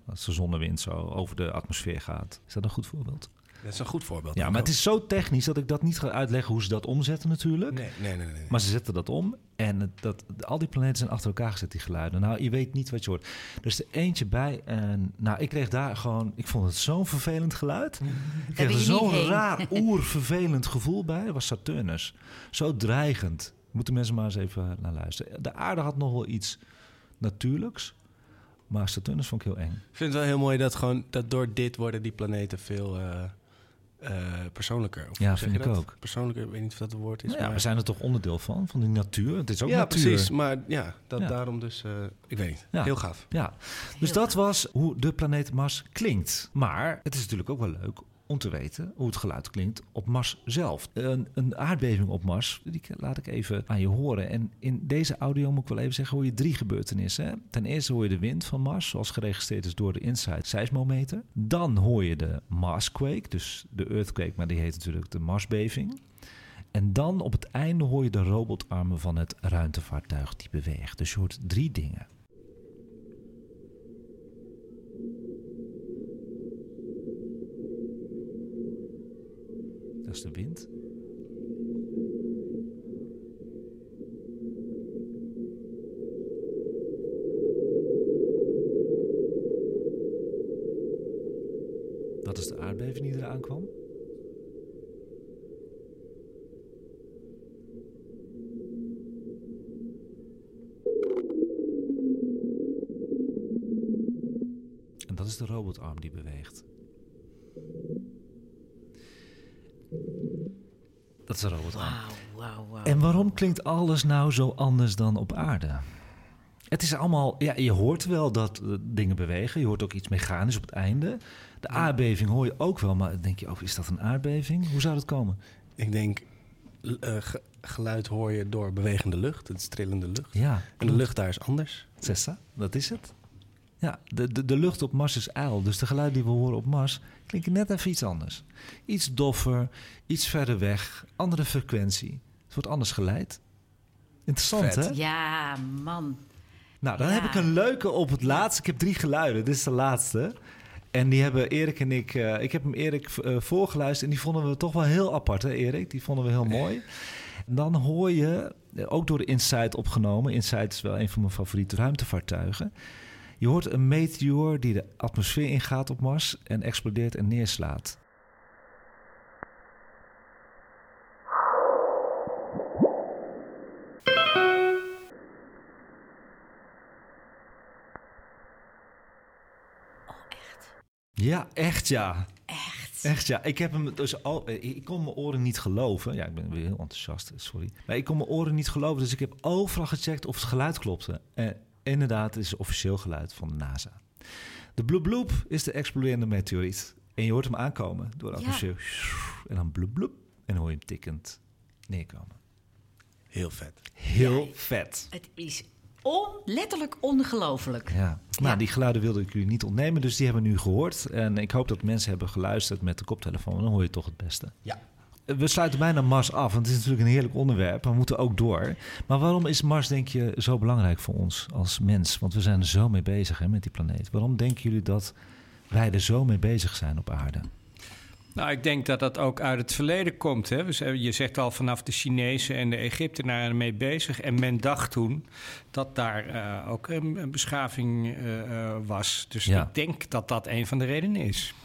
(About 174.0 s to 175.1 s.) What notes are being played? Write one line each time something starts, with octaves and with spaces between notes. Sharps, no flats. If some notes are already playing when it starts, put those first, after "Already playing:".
C5
E5
D#5
F#4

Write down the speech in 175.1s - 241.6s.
Ja, echt ja. Echt. Echt ja. Ik heb hem dus al, eh, ik kon mijn oren niet geloven. Ja, ik ben weer heel enthousiast, sorry. Maar ik kon mijn oren niet geloven, dus ik heb overal gecheckt of het geluid klopte. En inderdaad, het is officieel geluid van de NASA. De bloep bloep is de exploderende meteoriet. En je hoort hem aankomen door de Ja. atmosfeer. En dan bloep bloep. En dan hoor je hem tikkend neerkomen. Heel vet. Heel Ja. vet. Het is on, letterlijk ongelooflijk. Ja. Nou, Ja. die geluiden wilde ik jullie niet ontnemen, dus die hebben we nu gehoord. En ik hoop dat mensen hebben geluisterd met de koptelefoon. Dan hoor je toch het beste. Ja. We sluiten bijna Mars af, want het is natuurlijk een heerlijk onderwerp. We moeten ook door. Maar waarom is Mars, denk je, zo belangrijk voor ons als mens? Want we zijn er zo mee bezig hè, met die planeet. Waarom denken jullie dat wij er zo mee bezig zijn op aarde? Nou, ik denk dat dat ook uit het verleden komt. Hè? Je zegt al vanaf de Chinezen en de Egyptenaren mee bezig. En men dacht toen dat daar eh, ook een, een beschaving eh, eh, was. Dus Ja. ik denk dat dat een van de redenen is.